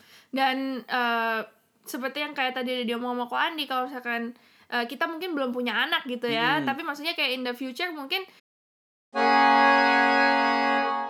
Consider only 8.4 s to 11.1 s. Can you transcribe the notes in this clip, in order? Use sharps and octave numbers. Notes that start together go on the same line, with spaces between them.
A#3 C#4 G#4 C#5 F#5 G#5